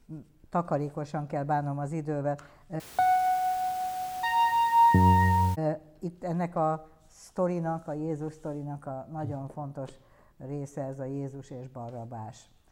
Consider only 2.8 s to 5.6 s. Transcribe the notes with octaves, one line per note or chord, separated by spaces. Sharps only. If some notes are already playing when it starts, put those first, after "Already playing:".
F#5
A#5
F#2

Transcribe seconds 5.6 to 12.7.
Itt ennek a sztorinak, a Jézus sztorinak a nagyon fontos része ez a Jézus és Barrabás.